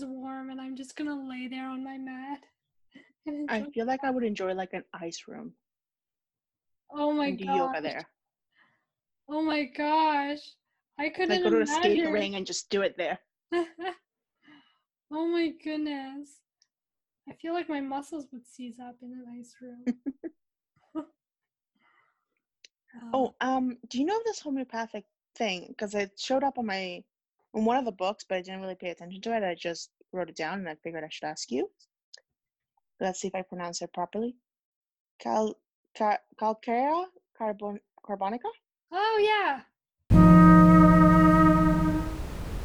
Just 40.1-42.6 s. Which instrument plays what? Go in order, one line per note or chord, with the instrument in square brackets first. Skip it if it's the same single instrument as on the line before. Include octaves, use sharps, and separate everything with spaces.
[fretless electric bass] G#1 F3 [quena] D#4